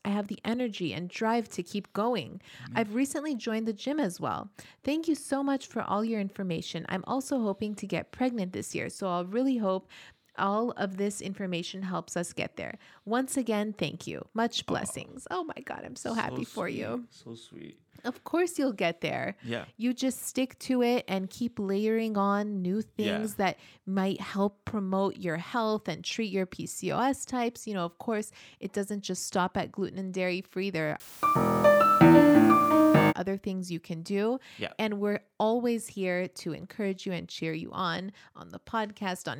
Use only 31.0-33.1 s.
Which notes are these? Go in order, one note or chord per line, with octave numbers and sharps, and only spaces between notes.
D6
E1
D5
E6
E2
D4
A2
D6
D#4
G#1